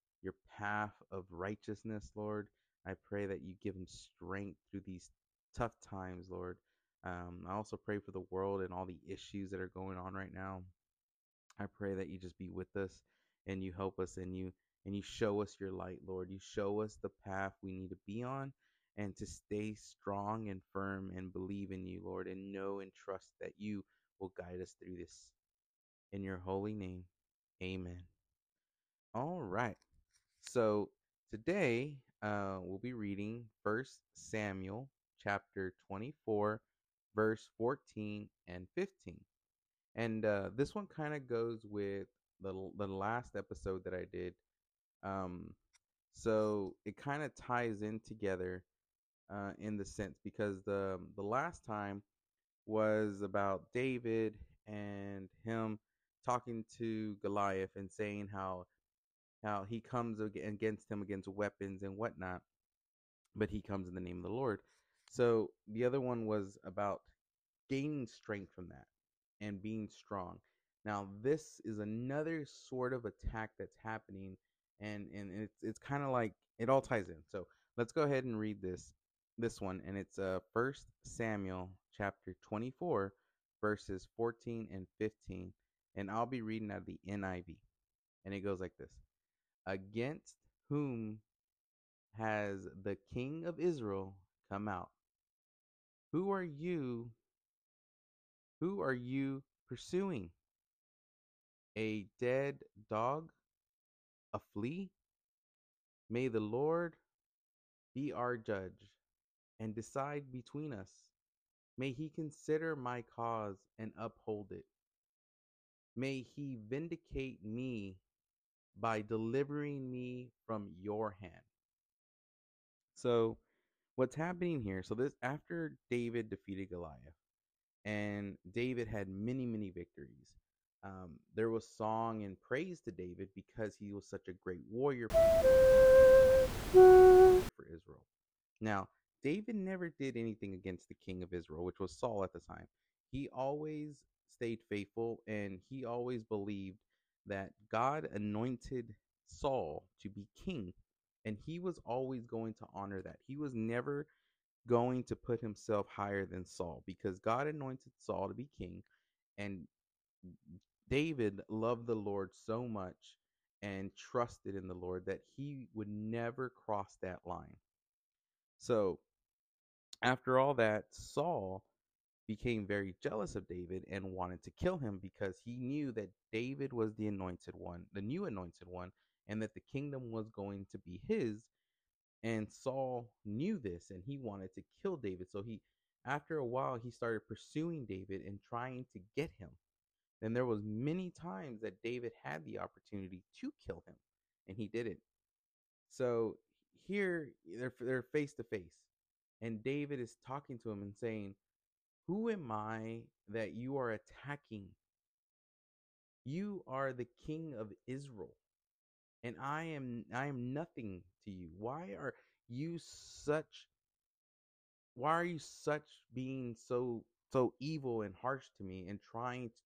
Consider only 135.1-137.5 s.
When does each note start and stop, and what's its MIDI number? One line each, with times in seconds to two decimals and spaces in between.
135.14 135.43 76
135.43 136.44 72
136.74 137.36 66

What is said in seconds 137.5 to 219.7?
for Israel. Now, David never did anything against the king of Israel, which was Saul at the time. He always stayed faithful and he always believed that God anointed Saul to be king and he was always going to honor that. He was never going to put himself higher than Saul because God anointed Saul to be king. And David loved the Lord so much and trusted in the Lord that he would never cross that line. So, after all that, Saul became very jealous of David and wanted to kill him because he knew that David was the anointed one, the new anointed one, and that the kingdom was going to be his. And Saul knew this and he wanted to kill David. So he after a while he started pursuing David and trying to get him. And there was many times that David had the opportunity to kill him and he didn't. So here they're they're face to face and David is talking to him and saying, "Who am I that you are attacking? You are the king of Israel and I am I am nothing to you. Why are you such why are you such being so so evil and harsh to me and trying to